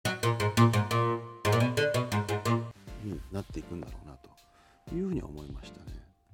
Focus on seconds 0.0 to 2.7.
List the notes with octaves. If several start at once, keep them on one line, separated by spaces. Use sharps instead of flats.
F#3
A#2
G#2
A#2
G#2
A#2
G#2
A#2
B2
D3
B2
G#2
G#2
A#2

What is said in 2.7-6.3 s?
になっていくんだろうなというふうに思いましたね。